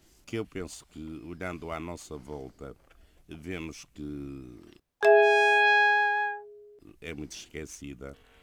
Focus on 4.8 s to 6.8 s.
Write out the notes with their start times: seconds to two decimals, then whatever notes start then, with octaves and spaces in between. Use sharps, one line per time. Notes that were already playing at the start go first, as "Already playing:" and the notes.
5.03 G#4 E5 G#5